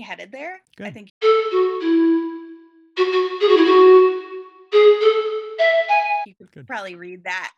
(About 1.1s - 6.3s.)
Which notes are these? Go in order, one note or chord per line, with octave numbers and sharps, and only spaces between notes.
A4
F#4
E4
F#4
F#4
G#4
F#4
E4
F#4
G#4
A4
E5
G#5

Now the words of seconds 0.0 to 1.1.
headed there. I think